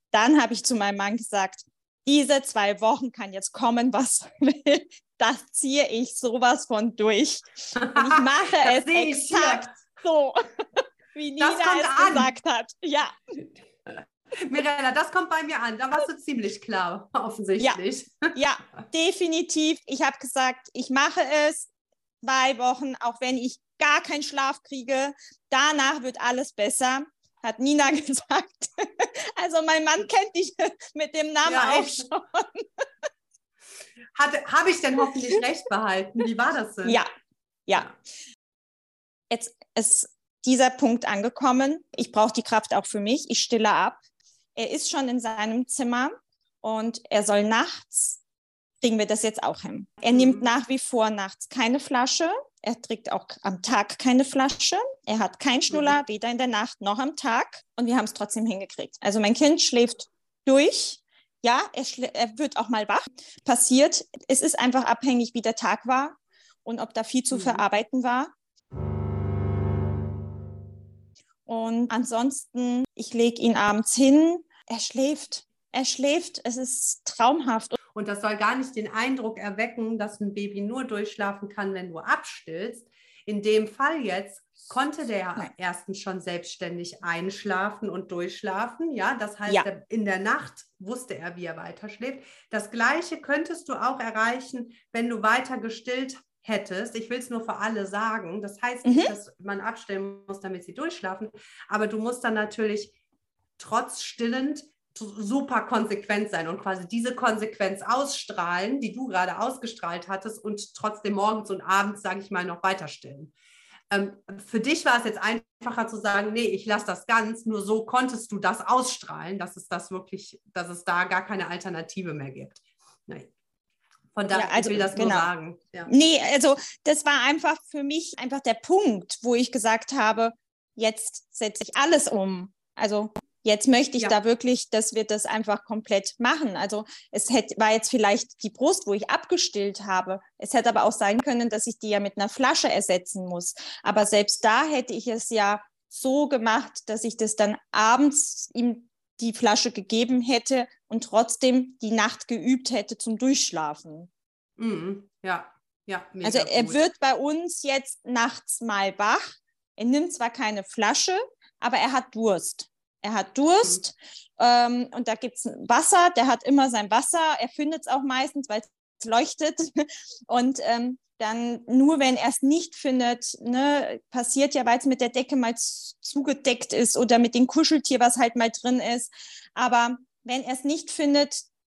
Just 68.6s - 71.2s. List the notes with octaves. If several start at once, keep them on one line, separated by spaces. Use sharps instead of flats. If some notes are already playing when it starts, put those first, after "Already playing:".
D2 G2